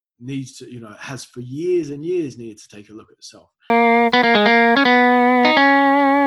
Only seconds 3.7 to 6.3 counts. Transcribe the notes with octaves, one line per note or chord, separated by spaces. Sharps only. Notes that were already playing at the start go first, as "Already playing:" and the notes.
Already playing: A#3
B3
A#3
G#3
A#3
C#4
B3
D#4
C#4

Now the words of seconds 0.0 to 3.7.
needs to, you know, has for years and years needed to take a look at itself